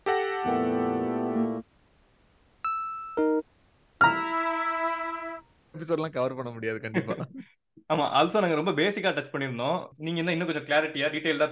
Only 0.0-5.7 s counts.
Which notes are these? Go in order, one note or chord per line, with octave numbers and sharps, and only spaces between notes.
G4 A4 F#5 A#6
F2 A#2 A3 B3 E4 A#4 G5
A#3
E6
D#4 A#4
E4 A#5 F6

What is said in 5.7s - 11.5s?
எபிசோட்லாம் கவர் பண்ண முடியாது கண்டிப்பா. ஆமா ஆல்சோ நாங்க ரொம்ப பேசிக்கா டச் பண்ணியிருந்தோம். நீங்க இன்னும் இன்னும் கொஞ்சம் கிளாரிட்டியா டீடைல்டா